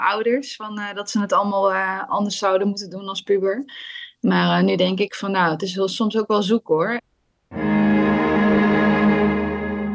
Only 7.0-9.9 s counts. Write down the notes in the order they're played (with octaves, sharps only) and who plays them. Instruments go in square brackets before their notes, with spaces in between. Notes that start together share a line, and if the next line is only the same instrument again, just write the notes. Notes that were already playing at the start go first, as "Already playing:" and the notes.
[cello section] D#2 G#3 G#4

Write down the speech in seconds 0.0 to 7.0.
ouders. Van, dat ze het allemaal anders zouden moeten doen als puber. Maar nu denk ik van nou, het is wel, soms ook wel zoek hoor.